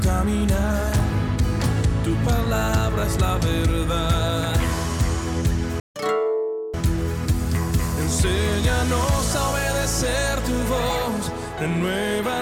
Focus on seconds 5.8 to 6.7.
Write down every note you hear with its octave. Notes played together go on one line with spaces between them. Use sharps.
E4 F#4 A4 D5 F5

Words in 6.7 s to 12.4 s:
Enséñanos a obedecer tu voz, renueva